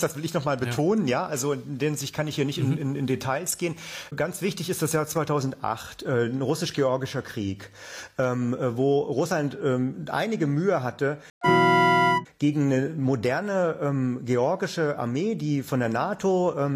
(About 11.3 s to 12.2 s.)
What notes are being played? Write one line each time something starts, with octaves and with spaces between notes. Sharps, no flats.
B2 E3 F#3 F5 B5